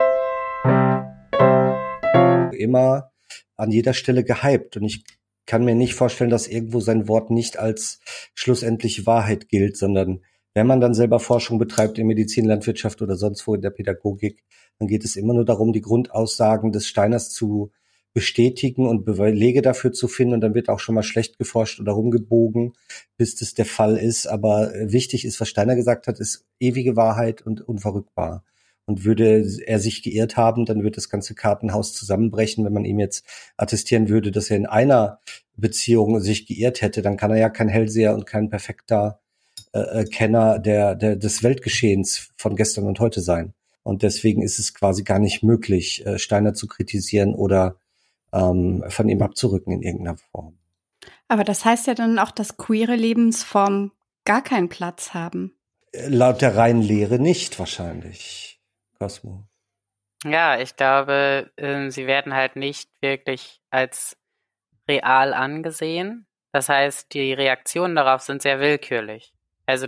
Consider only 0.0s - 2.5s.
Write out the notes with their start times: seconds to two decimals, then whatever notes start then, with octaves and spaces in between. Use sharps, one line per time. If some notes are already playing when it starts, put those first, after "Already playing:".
Already playing: C5 E5
0.64 C3 G3
1.33 C#5
1.39 C3 G3 C5 E5
2.03 E5
2.14 C3 F3 C#5 F5